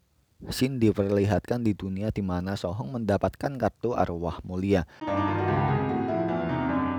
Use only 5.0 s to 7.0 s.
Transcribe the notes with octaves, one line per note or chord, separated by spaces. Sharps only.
D#4
G2 D4
D#4
D#3 F4
F#4
C#2 G4
C3 G#4
A2 F#4
F3 E4
E2 E4
C3 D#4
F#2 D4